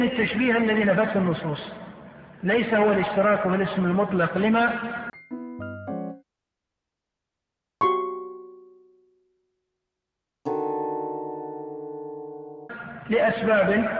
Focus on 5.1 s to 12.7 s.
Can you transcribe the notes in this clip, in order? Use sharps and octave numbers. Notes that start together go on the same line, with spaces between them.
C7
B3 E4
G2 D#5 F6
F3 G#3 C#4 C5 D5 F#5
F#4 G4 C6 C#6
D3 D#3 F#4 A4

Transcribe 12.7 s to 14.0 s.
لأسباب